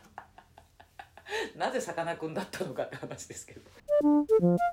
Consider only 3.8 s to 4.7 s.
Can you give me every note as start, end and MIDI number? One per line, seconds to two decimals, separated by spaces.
3.89 4.00 74
4.03 4.19 62
4.30 4.40 69
4.41 4.56 53
4.59 4.66 77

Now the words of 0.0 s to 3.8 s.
なぜさかなクンだったのかって話ですけど。